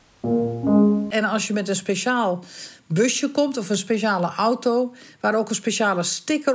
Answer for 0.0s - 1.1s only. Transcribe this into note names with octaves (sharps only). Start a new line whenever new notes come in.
A#2
G#3 C#4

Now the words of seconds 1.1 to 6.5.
En als je met een speciaal busje komt of een speciale auto waar ook een speciale sticker